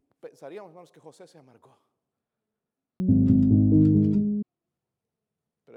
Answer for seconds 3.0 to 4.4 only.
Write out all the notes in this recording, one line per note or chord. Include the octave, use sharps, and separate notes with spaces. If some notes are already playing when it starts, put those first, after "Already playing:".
Already playing: F#3
G#1
G#1
G#2
D#3
G#3
G#3